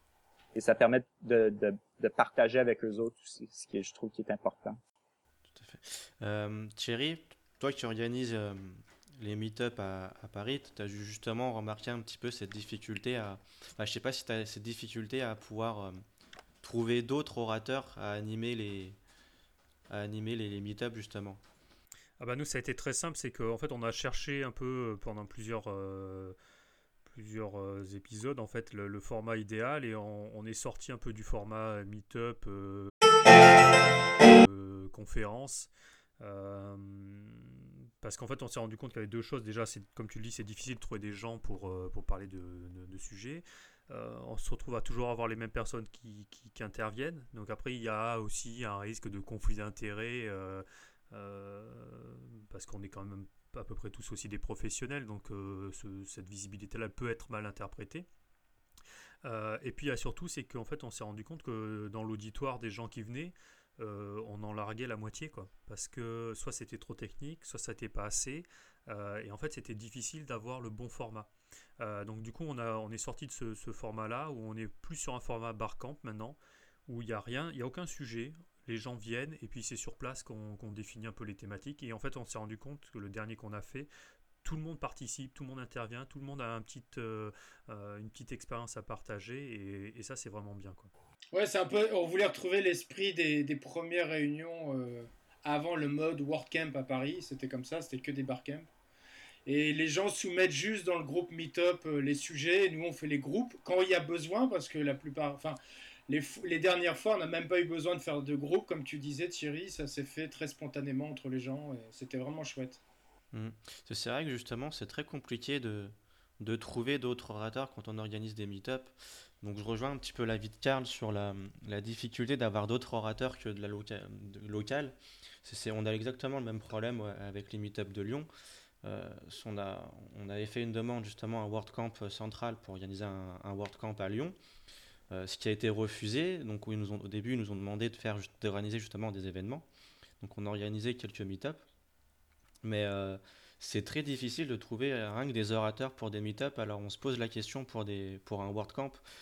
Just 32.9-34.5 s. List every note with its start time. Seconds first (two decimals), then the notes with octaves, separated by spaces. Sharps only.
33.02 A4
33.26 F2 C3 F3 A3 C4
33.41 F5
33.57 E5
33.73 C5
34.20 D2 D3 G3 A#3